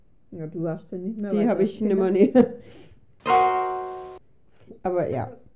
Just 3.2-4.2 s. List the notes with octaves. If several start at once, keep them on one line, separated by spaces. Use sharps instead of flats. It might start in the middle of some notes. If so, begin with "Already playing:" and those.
F#4 A#4 C5 D#5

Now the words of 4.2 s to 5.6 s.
Aber ja.